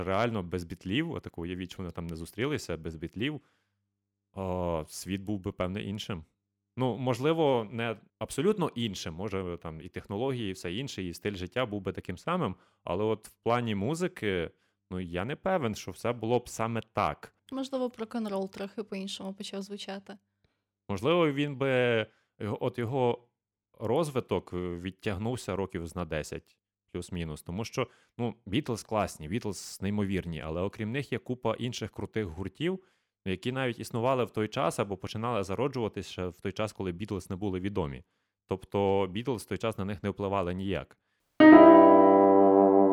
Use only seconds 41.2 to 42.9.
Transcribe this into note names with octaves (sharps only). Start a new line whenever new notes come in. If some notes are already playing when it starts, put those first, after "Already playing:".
D#4
G2 E4